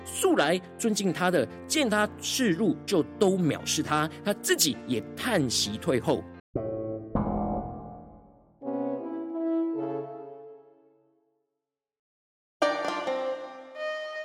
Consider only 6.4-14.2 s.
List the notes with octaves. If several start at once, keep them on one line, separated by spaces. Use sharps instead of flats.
A2
E1 A1 G2 G#3
C3 B3 C#4
E4
E4
C#3 A4
D#3 D4 D5 G5 A#5
D4 F4
C4
D#5